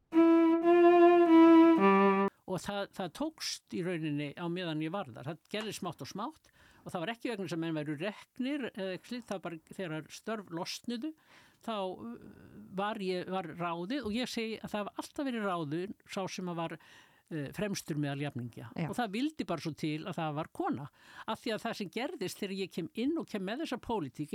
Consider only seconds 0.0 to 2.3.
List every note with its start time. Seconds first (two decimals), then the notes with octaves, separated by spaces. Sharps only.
0.13 E4
0.64 F4
1.29 E4
1.81 G3